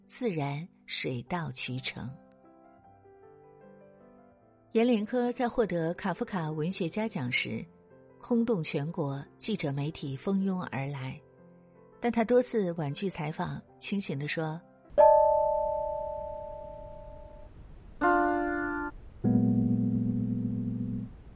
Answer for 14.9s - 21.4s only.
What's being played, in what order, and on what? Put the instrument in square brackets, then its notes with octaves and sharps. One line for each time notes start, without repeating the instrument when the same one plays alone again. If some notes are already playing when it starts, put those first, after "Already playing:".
[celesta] D5 D#5 A5
[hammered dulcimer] D4 F4
[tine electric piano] A#2 F#3 G#3 A#3 B3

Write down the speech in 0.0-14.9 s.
自然水到渠成。阎连科在获得卡夫卡文学家奖时，轰动全国，记者媒体蜂拥而来。但他多次婉拒采访，清醒地说